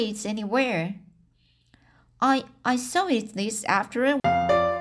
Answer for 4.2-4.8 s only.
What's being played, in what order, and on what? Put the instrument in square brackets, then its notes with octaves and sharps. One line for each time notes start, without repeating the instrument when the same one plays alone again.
[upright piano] F2 F5
F4 D5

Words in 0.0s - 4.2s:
it anywhere. I, I saw it this afternoon